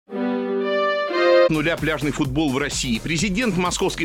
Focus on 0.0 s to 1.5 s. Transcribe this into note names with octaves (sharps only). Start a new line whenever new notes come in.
G3 B3
D5
F4 C5 D#5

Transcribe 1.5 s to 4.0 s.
нуля пляжный футбол в России. Президент Московской